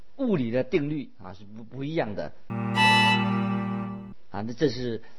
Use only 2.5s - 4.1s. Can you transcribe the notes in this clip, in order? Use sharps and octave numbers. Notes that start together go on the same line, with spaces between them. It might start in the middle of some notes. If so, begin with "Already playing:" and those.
Already playing: A#2 G3
A5 B5